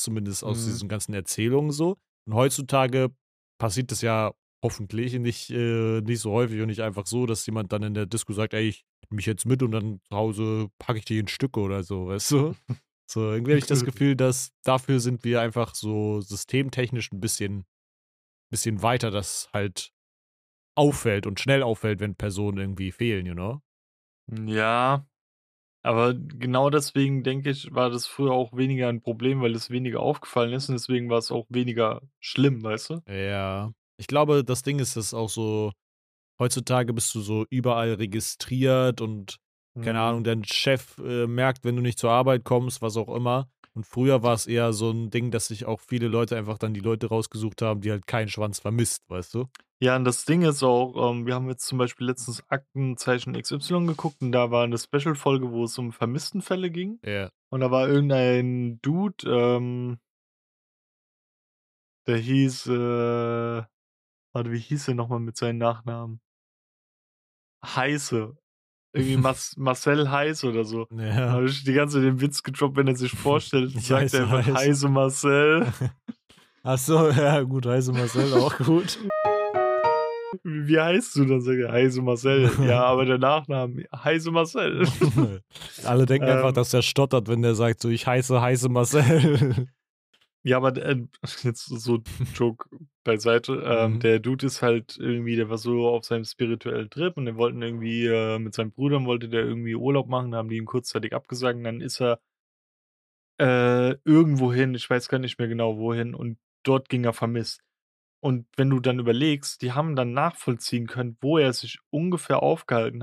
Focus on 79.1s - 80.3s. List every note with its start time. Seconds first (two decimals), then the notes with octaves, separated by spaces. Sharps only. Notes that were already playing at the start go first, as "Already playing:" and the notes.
Already playing: D#5
79.25 G#4 G#5
79.54 F#4 D#5 F#5
79.84 A#4 A#5